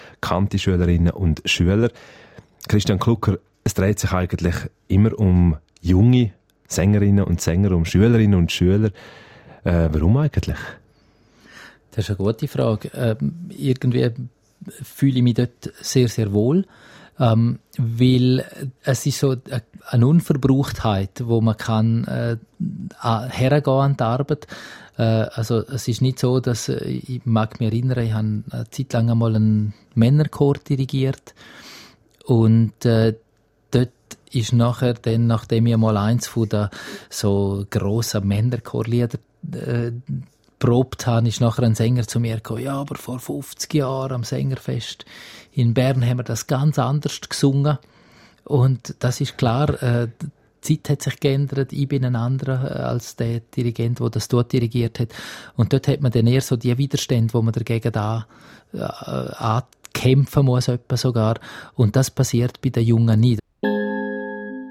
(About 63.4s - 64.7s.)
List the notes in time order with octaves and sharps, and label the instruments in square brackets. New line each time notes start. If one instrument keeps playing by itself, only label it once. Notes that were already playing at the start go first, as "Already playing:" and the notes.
[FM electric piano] G#3 C4 A5 G#6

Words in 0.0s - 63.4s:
Kanti-Schülerinnen und Schüler. Christian Klucker, es dreht sich eigentlich immer um junge Sängerinnen und Sänger, um Schülerinnen und Schüler. Äh, warum eigentlich? Das ist eine gute Frage. Ähm, irgendwie fühle ich mich dort sehr, sehr wohl. Ähm, weil es ist so eine Unverbrauchtheit, wo man kann äh, hergehen an die Arbeit. Äh, also es ist nicht so, dass äh, ich mag mich erinnern, ich habe eine Zeit lang einmal einen Männerchor dirigiert und äh, ist nachher dann, nachdem ich mal eins von den so grossen Männerchorlieder äh, probt habe, ist nachher ein Sänger zu mir gekommen, ja, aber vor 50 Jahren am Sängerfest in Bern haben wir das ganz anders gesungen. Und das ist klar, äh, die Zeit hat sich geändert, ich bin ein anderer äh, als der Dirigent, der das dort dirigiert hat. Und dort hat man dann eher so die Widerstände, wo man dagegen da äh, kämpfen muss, etwa sogar. Und das passiert bei den Jungen nicht.